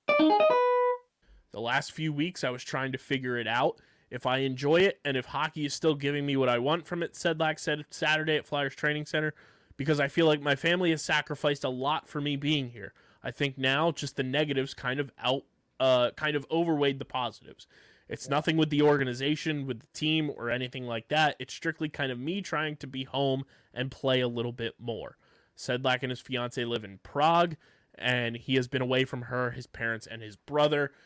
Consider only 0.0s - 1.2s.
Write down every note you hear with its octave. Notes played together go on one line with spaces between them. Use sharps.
D5
D#4
G#4
D#5
B4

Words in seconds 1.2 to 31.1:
The last few weeks, I was trying to figure it out. If I enjoy it and if hockey is still giving me what I want from it, Sedlak said Saturday at Flyers Training Center, because I feel like my family has sacrificed a lot for me being here. I think now just the negatives kind of out, uh, kind of overweighed the positives. It's nothing with the organization, with the team, or anything like that. It's strictly kind of me trying to be home and play a little bit more. Sedlak and his fiance live in Prague, and he has been away from her, his parents, and his brother.